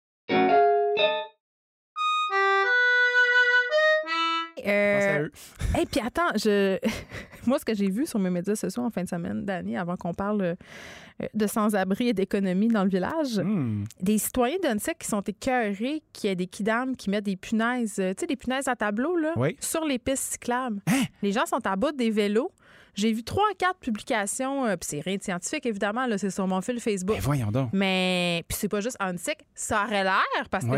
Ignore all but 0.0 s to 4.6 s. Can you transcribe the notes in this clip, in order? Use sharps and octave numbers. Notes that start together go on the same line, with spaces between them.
A3 C#4 F#4 A#4
G#4 F5
A4 D#5
D#6
G4
B4
D#5
E4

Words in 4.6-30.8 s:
Euh. Et puis attends, je moi ce que j'ai vu sur mes médias sociaux en fin de semaine, Dani, avant qu'on parle euh, de sans-abri et d'économie dans le village, Hmm. des citoyens d'Unsec qui sont écœurés qu'il y ait des kidams qui mettent des punaises, euh, tu sais, des punaises à tableau là, Oui. sur les pistes cyclables. Hein? Les gens sont à bout des vélos. J'ai vu trois, quatre publications, euh, puis c'est rien de scientifique évidemment, là, c'est sur mon fil Facebook. Ben, voyons donc. Mais puis c'est pas juste Unsec, ça aurait l'air parce que Oui.